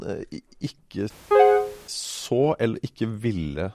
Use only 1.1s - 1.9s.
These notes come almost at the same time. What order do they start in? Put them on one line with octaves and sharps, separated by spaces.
G#4 C5 F#5